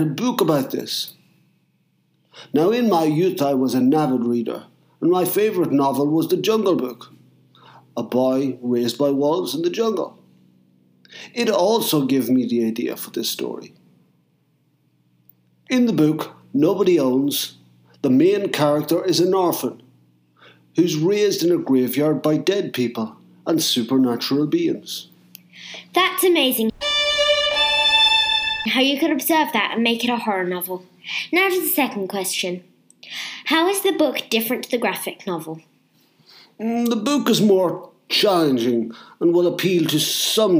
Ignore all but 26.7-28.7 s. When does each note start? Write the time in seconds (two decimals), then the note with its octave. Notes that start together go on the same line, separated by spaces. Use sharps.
26.81 D5
27.54 A5 A6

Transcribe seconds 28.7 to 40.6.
how you could observe that and make it a horror novel. Now to the second question How is the book different to the graphic novel? Mm, The book is more challenging and will appeal to some